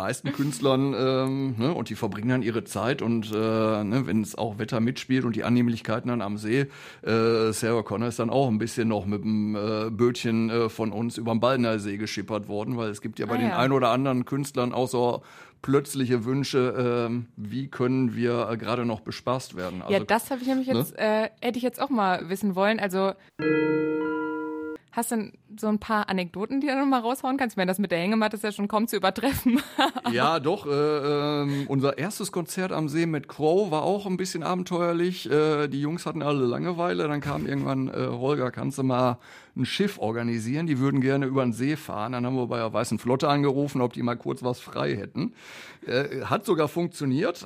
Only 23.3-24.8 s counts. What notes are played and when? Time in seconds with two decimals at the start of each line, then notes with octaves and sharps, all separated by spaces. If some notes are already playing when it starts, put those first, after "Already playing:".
23.39 D3 F3 D#4 A4 A#4
24.01 B5 F6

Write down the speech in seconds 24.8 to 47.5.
Hast du so ein paar Anekdoten, die du noch mal raushauen kannst? Ich meine, das mit der Hängematte ist ja schon kaum zu übertreffen. ja, doch. Äh, äh, unser erstes Konzert am See mit Crow war auch ein bisschen abenteuerlich. Äh, die Jungs hatten alle Langeweile. Dann kam irgendwann, äh, Holger, kannst du mal ein Schiff organisieren? Die würden gerne über den See fahren. Dann haben wir bei der Weißen Flotte angerufen, ob die mal kurz was frei hätten. Äh, hat sogar funktioniert,